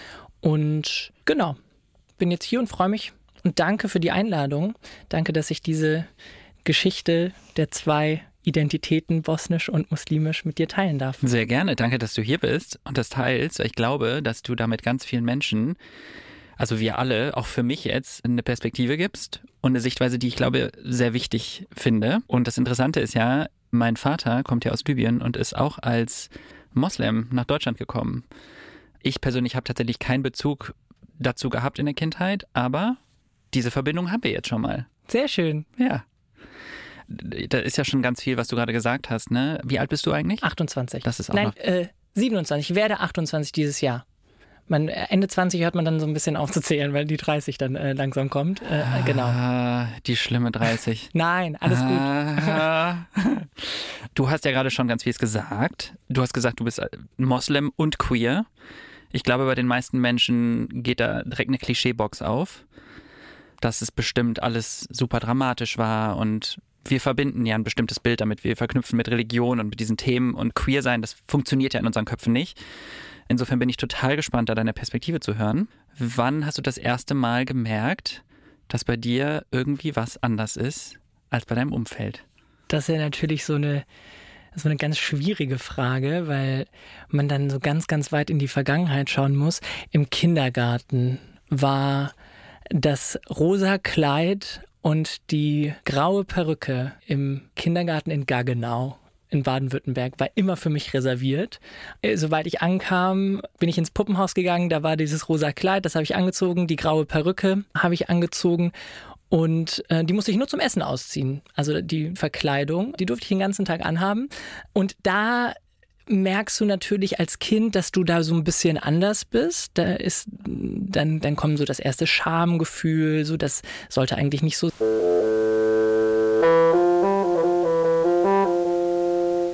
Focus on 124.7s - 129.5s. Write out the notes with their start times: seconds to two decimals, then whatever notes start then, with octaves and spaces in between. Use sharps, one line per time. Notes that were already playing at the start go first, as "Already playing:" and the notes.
124.80 A2
125.00 F2
125.21 A2
126.42 E3
126.73 F3
127.03 G3
127.23 F3
127.36 E3
127.43 F3
127.64 E3
127.84 E3
128.04 F3
128.24 G3
128.45 F3
128.65 F3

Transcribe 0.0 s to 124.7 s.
Und genau, bin jetzt hier und freue mich und danke für die Einladung. Danke, dass ich diese Geschichte der zwei Identitäten, bosnisch und muslimisch, mit dir teilen darf. Sehr gerne. Danke, dass du hier bist und das teilst. Ich glaube, dass du damit ganz vielen Menschen, also wir alle, auch für mich jetzt, eine Perspektive gibst und eine Sichtweise, die ich glaube sehr wichtig finde. Und das Interessante ist ja, mein Vater kommt ja aus Libyen und ist auch als Moslem nach Deutschland gekommen. Ich persönlich habe tatsächlich keinen Bezug dazu gehabt in der Kindheit, aber diese Verbindung haben wir jetzt schon mal. Sehr schön. Ja. Da ist ja schon ganz viel, was du gerade gesagt hast, ne? Wie alt bist du eigentlich? 28. Das ist auch Nein, noch- äh, 27. Ich werde 28 dieses Jahr. Man, äh, Ende 20 hört man dann so ein bisschen aufzuzählen, weil die 30 dann äh, langsam kommt. Äh, genau. Ah, die schlimme 30. Nein, alles gut. Ah. Du hast ja gerade schon ganz vieles gesagt. Du hast gesagt, du bist Moslem und queer. Ich glaube, bei den meisten Menschen geht da direkt eine Klischeebox auf, dass es bestimmt alles super dramatisch war und wir verbinden ja ein bestimmtes Bild damit. Wir verknüpfen mit Religion und mit diesen Themen und queer sein, das funktioniert ja in unseren Köpfen nicht. Insofern bin ich total gespannt, da deine Perspektive zu hören. Wann hast du das erste Mal gemerkt, dass bei dir irgendwie was anders ist als bei deinem Umfeld? Das ist ja natürlich so eine, so eine ganz schwierige Frage, weil man dann so ganz, ganz weit in die Vergangenheit schauen muss. Im Kindergarten war das rosa Kleid und die graue Perücke im Kindergarten in Gaggenau in Baden-Württemberg war immer für mich reserviert. Äh, Sobald ich ankam, bin ich ins Puppenhaus gegangen, da war dieses rosa Kleid, das habe ich angezogen, die graue Perücke habe ich angezogen und äh, die musste ich nur zum Essen ausziehen. Also die Verkleidung, die durfte ich den ganzen Tag anhaben. Und da merkst du natürlich als Kind, dass du da so ein bisschen anders bist. Da ist, dann, dann kommen so das erste Schamgefühl, so das sollte eigentlich nicht so